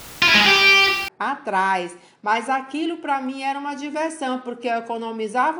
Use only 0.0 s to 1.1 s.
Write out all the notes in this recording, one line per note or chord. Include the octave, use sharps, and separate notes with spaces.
F4
E4
G#3
G#4
G4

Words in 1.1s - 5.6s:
atrás. Mas aquilo para mim era uma diversão, porque eu economizava